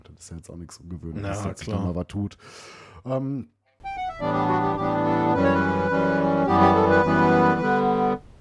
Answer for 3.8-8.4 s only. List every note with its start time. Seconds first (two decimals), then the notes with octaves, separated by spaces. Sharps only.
3.85 G5
3.97 F#5
4.09 E5
4.20 A2 E3 G3 B3 D4 D5
4.34 G4
4.48 F#4
4.63 G4
4.76 A2 E3 G3 B3 D4 G4
5.06 A4
5.34 F#2 E3 G3 C#4 B4
5.44 C#5
5.54 B4
5.90 F#2 E3 G3 C#4
6.47 F#2 E3 G3 B3 G4
6.61 G4
6.75 A4
6.90 B4
7.04 F#2 E3 G3 B3
7.61 D3 G3 B3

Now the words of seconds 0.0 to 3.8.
Das ist ja jetzt auch nichts Ungewöhnliches, dass sich da mal was tut. Ähm,